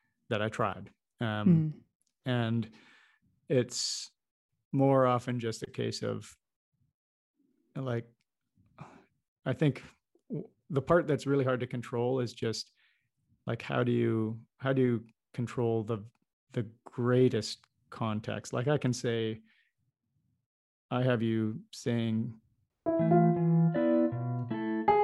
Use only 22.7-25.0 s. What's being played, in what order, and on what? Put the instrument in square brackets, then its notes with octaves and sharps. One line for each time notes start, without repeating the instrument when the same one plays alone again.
[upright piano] E4
[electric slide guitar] E3 A3
[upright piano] F4
[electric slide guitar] E3
B3 E4 B4 D5
B2
A3 E4 A4
[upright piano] G#4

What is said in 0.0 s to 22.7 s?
that I tried, um, mm. and it's more often just a case of like I think the part that's really hard to control is just like how do you how do you control the the greatest context? Like i can say i have you saying